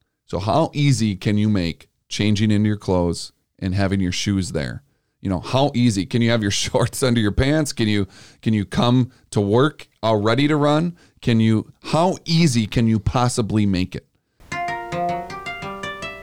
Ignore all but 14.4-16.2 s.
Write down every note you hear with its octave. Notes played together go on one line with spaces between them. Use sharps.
F4
A#4
F3
F#3
G4
F5
G3
D5
E5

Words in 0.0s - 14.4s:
So, how easy can you make changing into your clothes and having your shoes there? You know, how easy can you have your shorts under your pants? Can you can you come to work all ready to run? Can you? How easy can you possibly make it?